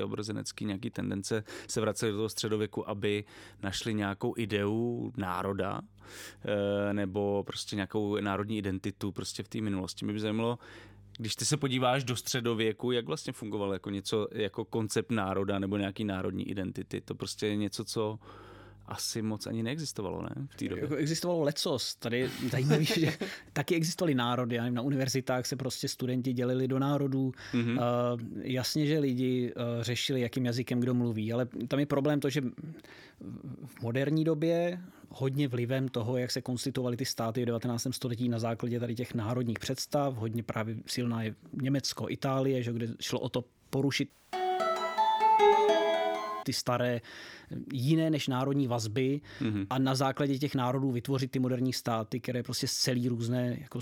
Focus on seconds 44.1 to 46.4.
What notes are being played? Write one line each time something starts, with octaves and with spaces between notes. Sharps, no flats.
F#4
E5
B5
A5
A4
G#4
D5
E4
F#5
C6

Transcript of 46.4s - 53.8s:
ty staré, jiné než národní vazby mm-hmm. a na základě těch národů vytvořit ty moderní státy, které prostě celý různé jako